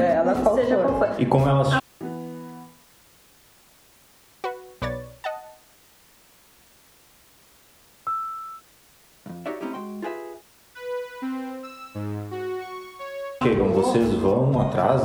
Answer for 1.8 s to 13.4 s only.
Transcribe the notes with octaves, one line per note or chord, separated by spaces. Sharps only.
E3 B3 B4
F#4 B4
B1 B4 C#5 D5 A6
D#5 F#5 A5
E6
B1 F2
D#4 F#4 G4 C#5 D5 E5
A3 C4 C#4 D#4 E4 G4
G#3 F#4 G5 C6
F4 G4 G#4 B4 E5
B4
C4
E6
G#2
F#4
C#6
C#5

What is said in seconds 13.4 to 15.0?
chegam? vou- Vocês vão atrás,